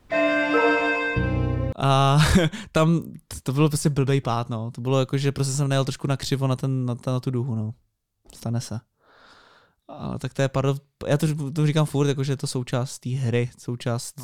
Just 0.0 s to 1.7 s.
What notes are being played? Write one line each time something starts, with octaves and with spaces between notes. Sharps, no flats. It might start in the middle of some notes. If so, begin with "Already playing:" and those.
D4 C5 E5 F5
A#4 A#5
B1 F#2 C4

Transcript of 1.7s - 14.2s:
A tam to bylo prostě blbej pád, no. To bylo jako, že prostě jsem nejel trošku na křivo na, ten, na, na tu duhu, no. Stane se. A, tak to je pardon, já to, to říkám furt, jako, že je to součást té hry, součást No.